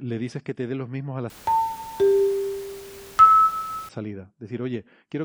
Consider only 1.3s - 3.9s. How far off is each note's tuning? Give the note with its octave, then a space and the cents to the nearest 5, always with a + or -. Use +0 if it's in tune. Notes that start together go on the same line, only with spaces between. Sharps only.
A5 +40
G4 +10
E6 -25